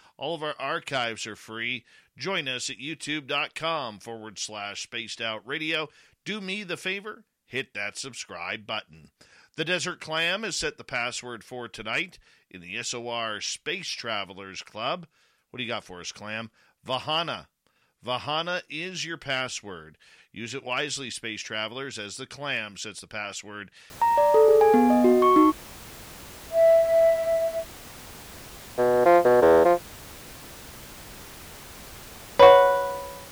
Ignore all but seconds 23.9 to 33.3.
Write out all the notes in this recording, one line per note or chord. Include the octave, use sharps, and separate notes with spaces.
A#5
D5
A4
G#4
G#5
B3
D#5
F#4
C#6
D#4
E5
B2
F3
B2
E2
F3
F#4 B4 C#5